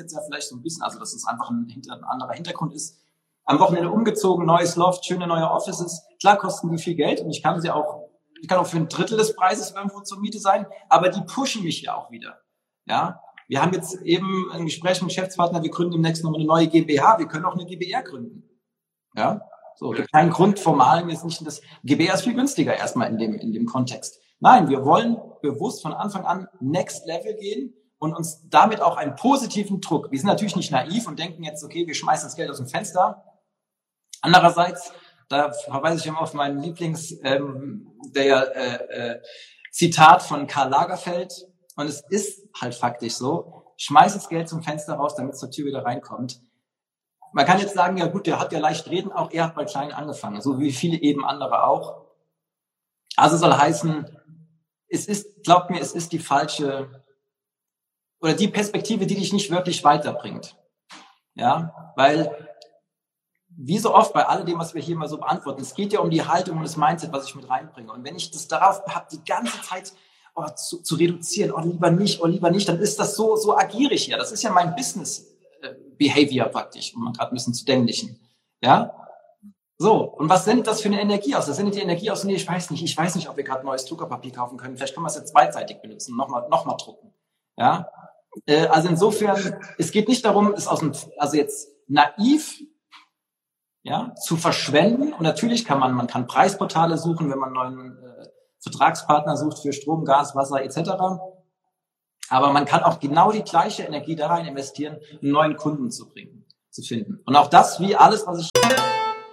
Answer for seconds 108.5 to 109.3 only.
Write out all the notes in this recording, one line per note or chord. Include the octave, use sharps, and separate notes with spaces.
B4
A#3
C4
A4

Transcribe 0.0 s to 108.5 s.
jetzt ja vielleicht so ein bisschen, also dass es einfach ein, ein anderer Hintergrund ist. Am Wochenende umgezogen, neues Loft, schöne neue Offices. Klar kosten die viel Geld und ich kann sie auch, ich kann auch für ein Drittel des Preises irgendwo zur Miete sein, aber die pushen mich ja auch wieder. Ja, wir haben jetzt eben ein Gespräch mit dem Geschäftspartner, wir gründen demnächst noch eine neue GmbH, wir können auch eine GBR gründen. Ja, so, gibt keinen Grund, formalen jetzt nicht das GBR ist viel günstiger erstmal in dem, in dem Kontext. Nein, wir wollen bewusst von Anfang an Next Level gehen und uns damit auch einen positiven Druck. Wir sind natürlich nicht naiv und denken jetzt, okay, wir schmeißen das Geld aus dem Fenster. Andererseits, da verweise ich immer auf meinen Lieblings, ähm, der äh, äh, Zitat von Karl Lagerfeld. Und es ist halt faktisch so, schmeiß das Geld zum Fenster raus, damit es zur Tür wieder reinkommt. Man kann jetzt sagen, ja gut, der hat ja leicht reden, auch er hat bei klein angefangen, so wie viele eben andere auch. Also soll heißen, es ist, glaubt mir, es ist die falsche oder die Perspektive, die dich nicht wirklich weiterbringt. Ja, weil wie so oft bei all dem, was wir hier mal so beantworten, es geht ja um die Haltung und das Mindset, was ich mit reinbringe. Und wenn ich das darauf habe, die ganze Zeit oh, zu, zu reduzieren, oh lieber nicht, oh lieber nicht, dann ist das so, so agierig hier. Das ist ja mein Business Behavior praktisch, um gerade ein bisschen zu dämlichen. Ja? So, und was sendet das für eine Energie aus? Das sendet die Energie aus, nee, ich weiß nicht, ich weiß nicht, ob wir gerade neues Druckerpapier kaufen können. Vielleicht können wir es jetzt zweiseitig benutzen, nochmal noch mal drucken. Ja? Äh, also insofern, es geht nicht darum, es aus dem, also jetzt naiv ja, zu verschwenden. Und natürlich kann man, man kann Preisportale suchen, wenn man einen neuen äh, Vertragspartner sucht für Strom, Gas, Wasser etc. Aber man kann auch genau die gleiche Energie da rein investieren, einen neuen Kunden zu bringen, zu finden. Und auch das, wie alles, was ich